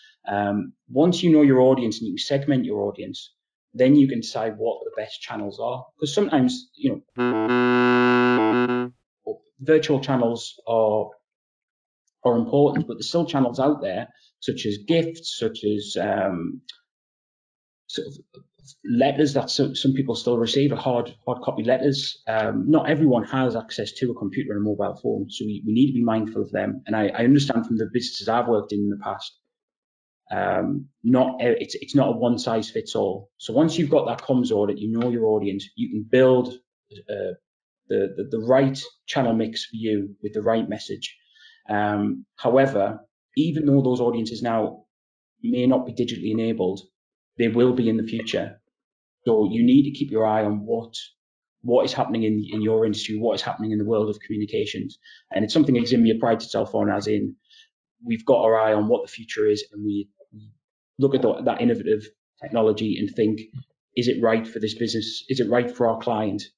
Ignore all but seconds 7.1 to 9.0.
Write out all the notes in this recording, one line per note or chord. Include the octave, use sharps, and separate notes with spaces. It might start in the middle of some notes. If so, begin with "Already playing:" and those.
B2
A2
B2
A2
B2
B2